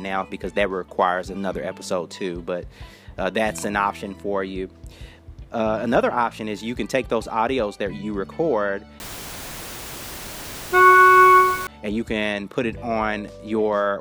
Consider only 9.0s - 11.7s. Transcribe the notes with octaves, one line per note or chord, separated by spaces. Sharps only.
F#4